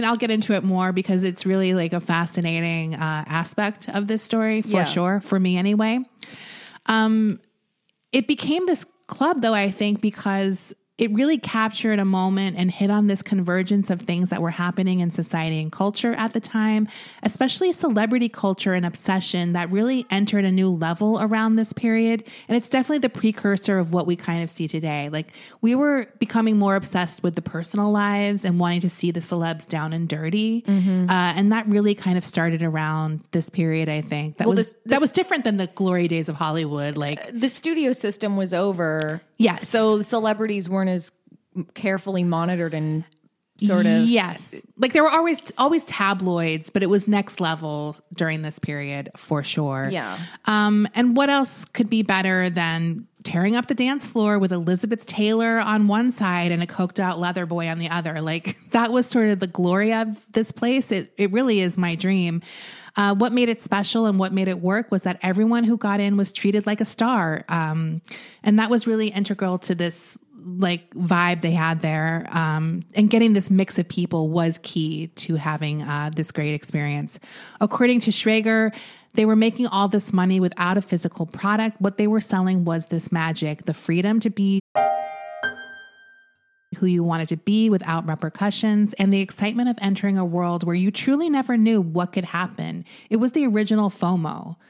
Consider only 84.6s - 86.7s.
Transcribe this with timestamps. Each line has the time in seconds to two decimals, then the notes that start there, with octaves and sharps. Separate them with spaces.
84.75 D#5 F5 G5
85.43 G6